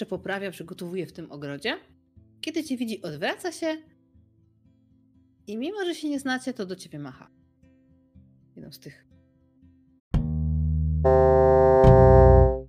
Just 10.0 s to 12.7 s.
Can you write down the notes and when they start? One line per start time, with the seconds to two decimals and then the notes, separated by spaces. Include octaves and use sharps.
10.14 D#2
11.05 C3
11.84 B1 F2